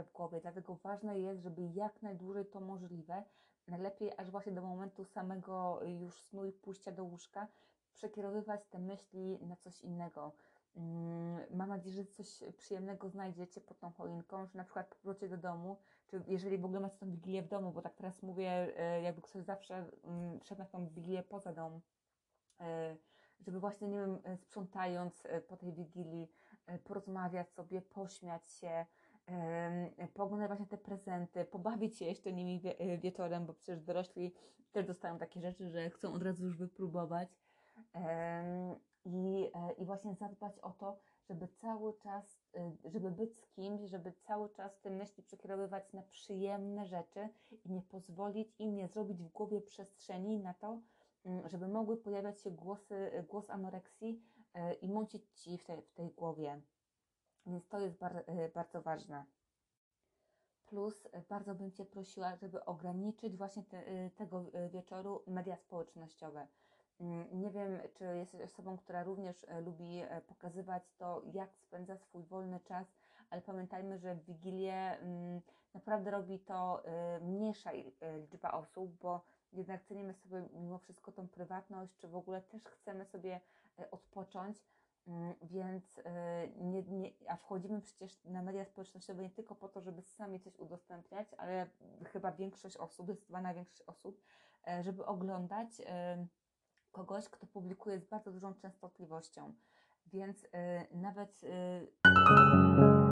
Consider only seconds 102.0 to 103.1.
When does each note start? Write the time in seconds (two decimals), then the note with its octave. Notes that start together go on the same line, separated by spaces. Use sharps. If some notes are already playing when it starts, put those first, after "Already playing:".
102.05 F#2 F#6
102.16 E6
102.26 C#3 G#3 D#6
102.37 E6
102.53 F#2
102.77 C#3 G#3